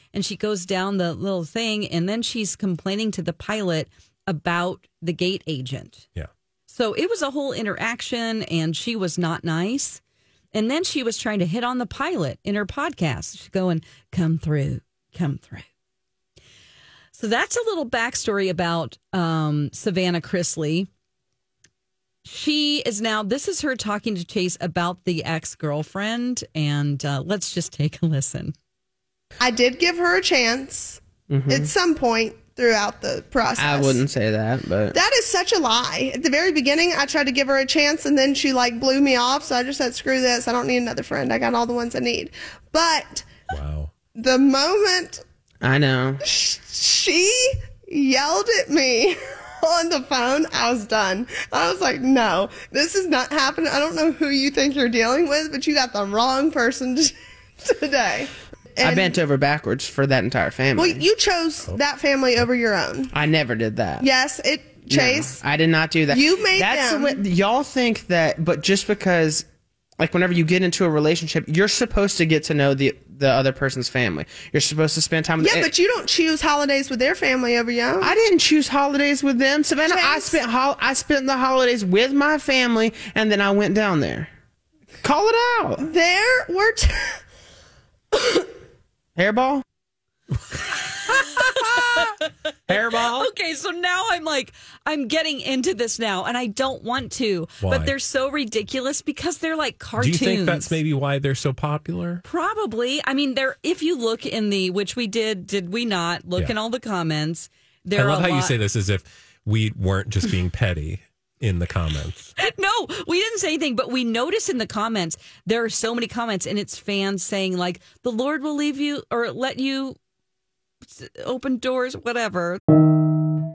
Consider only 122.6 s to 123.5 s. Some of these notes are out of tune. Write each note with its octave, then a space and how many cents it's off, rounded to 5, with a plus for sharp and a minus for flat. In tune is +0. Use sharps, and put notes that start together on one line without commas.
D#3 +0 E5 -15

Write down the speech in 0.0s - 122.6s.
and she goes down the little thing, and then she's complaining to the pilot about the gate agent. yeah. So it was a whole interaction, and she was not nice. And then she was trying to hit on the pilot in her podcast. She's going, "Come through, come through." So that's a little backstory about um, Savannah Chrisley. She is now. This is her talking to Chase about the ex girlfriend, and uh, let's just take a listen. I did give her a chance mm-hmm. at some point throughout the process. I wouldn't say that, but That is such a lie. At the very beginning, I tried to give her a chance and then she like blew me off. So I just said, screw this. I don't need another friend. I got all the ones I need. But Wow. the moment I know. she yelled at me on the phone, I was done. I was like, no, this is not happening. I don't know who you think you're dealing with, but you got the wrong person today. I bent over backwards for that entire family. Well, you chose oh. that family over your own. I never did that. Yes, it Chase. No, I did not do that. You made That's them. the way y'all think that, but just because, like, whenever you get into a relationship, you're supposed to get to know the the other person's family. You're supposed to spend time with. Them. Yeah, but you don't choose holidays with their family over your own. I didn't choose holidays with them, Savannah. I spent hol- I spent the holidays with my family, and then I went down there. Call it out, There were t- hairball. Hairball. Okay, so now I'm like, I'm getting into this now, and I don't want to, Why? but they're so ridiculous because they're like cartoons. Do cartoons. you think that's maybe why they're so popular? Probably. I mean, there. If you look in the, which we did, did we not look Yeah. in all the comments? There I love are how a you lot- say this as if we weren't just being petty in the comments. No, we didn't say anything, but we notice in the comments there are so many comments, and it's fans saying like, "The Lord will leave you or let you." Open doors, whatever.